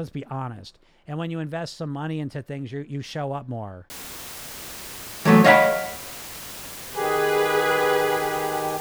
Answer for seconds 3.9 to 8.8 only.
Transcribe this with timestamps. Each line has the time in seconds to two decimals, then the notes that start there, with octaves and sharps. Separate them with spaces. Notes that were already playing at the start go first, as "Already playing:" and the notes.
5.25 E3 F#3 A3 B3
5.44 C#5 D#5 F5 F#5 G#5 B5
6.96 D#3 G4 G#4 B4 G#5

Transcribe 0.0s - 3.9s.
Let's be honest. And when you invest some money into things, you you show up more.